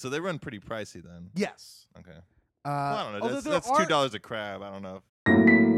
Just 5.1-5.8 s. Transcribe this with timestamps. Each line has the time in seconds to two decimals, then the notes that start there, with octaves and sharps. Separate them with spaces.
5.26 A2 F#3 A#3 A#6
5.47 B6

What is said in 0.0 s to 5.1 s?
So they run pretty pricey then. Yes. Okay, Uh, well, I don't know. although That's, there that's are- two dollars a crab. I don't know.